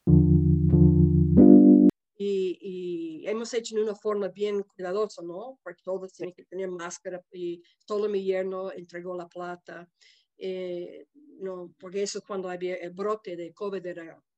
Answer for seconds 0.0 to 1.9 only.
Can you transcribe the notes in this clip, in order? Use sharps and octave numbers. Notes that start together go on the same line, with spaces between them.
E2 D3 F3
E2 D3 F3
G3 B3 D4 F4